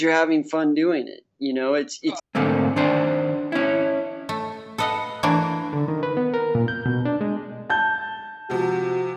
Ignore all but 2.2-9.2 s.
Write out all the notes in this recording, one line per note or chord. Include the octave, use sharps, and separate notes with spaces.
G#2 D3 A3 A#3 C4
D#3 D4 C5
C#4 E4
A3
A4 B4 D#5 F5 F#5
E3 A3 A#3 D4
D3
D#3
B4
B3
A#4
A#2
G6
B2
D4
G#3
A5 G6
C3 F3 G#3 F#4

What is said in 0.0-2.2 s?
you're having fun doing it. You know, it's it's